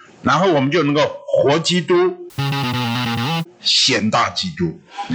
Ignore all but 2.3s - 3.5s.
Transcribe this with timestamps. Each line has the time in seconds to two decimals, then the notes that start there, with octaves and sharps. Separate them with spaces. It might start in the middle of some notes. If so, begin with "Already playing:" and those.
2.38 C#3
2.52 C#3
2.63 B2
2.73 B2
2.84 A#2
2.95 B2
3.06 A#2
3.17 A#2
3.28 E3